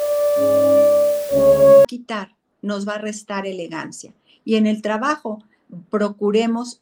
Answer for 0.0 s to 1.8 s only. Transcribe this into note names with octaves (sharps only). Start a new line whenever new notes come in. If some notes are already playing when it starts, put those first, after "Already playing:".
Already playing: D5
G#2 G#3 C#4
D2 C#3 G#3 C#4 C#5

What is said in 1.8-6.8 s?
quitar, nos va a restar elegancia. Y en el trabajo, procuremos